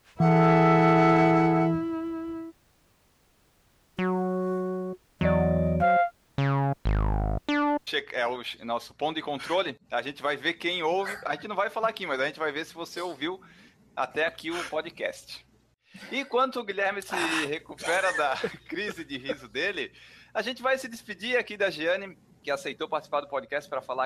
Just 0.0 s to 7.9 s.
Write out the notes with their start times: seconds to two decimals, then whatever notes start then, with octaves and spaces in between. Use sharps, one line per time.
0.20 E3 E4 G#4 A4 E5 F#5
3.99 F#3 F#4
5.21 E2 F#3 D5 D#5
5.81 C5 F5
6.38 C#3
6.85 G#1
7.49 D4